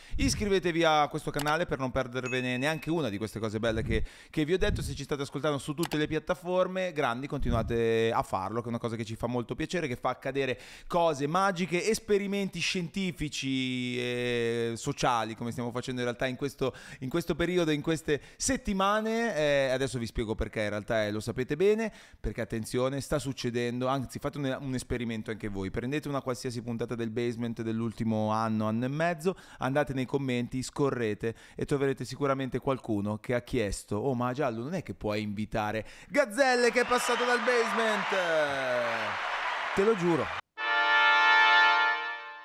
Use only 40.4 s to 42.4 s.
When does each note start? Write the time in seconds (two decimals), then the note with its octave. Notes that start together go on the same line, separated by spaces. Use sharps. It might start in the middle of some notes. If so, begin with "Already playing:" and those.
40.59 D#4 F4 A4 A#4 D5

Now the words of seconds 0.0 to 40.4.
iscrivetevi a questo canale per non perdervene neanche una di queste cose belle che, che vi ho detto, se ci state ascoltando su tutte le piattaforme, grandi, continuate a farlo, che è una cosa che ci fa molto piacere, che fa accadere cose magiche, esperimenti scientifici e sociali, come stiamo facendo in realtà in questo in questo periodo, in queste settimane. Eh, adesso vi spiego perché, in realtà eh, lo sapete bene, perché attenzione, sta succedendo, anzi fate un, un, esperimento anche voi, prendete una qualsiasi puntata del basement dell'ultimo anno, anno e mezzo, andate nei commenti, scorrete e troverete sicuramente qualcuno che ha chiesto, oh ma Giallo non è che puoi invitare Gazzelle che è passato dal basement? Te lo giuro,